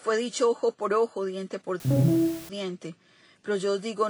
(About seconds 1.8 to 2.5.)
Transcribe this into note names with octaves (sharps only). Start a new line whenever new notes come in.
C3
C#4
C3
E3
E4